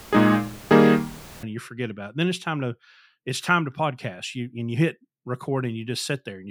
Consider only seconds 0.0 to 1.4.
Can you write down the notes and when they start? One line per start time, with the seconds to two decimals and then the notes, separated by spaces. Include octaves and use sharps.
0.13 A#2 G#3 D#4 G#4
0.71 D#3 G3 A#3 D#4 G#4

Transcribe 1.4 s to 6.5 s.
and you forget about. It. Then it's time to it's time to podcast. You and you hit record, and you just sit there and you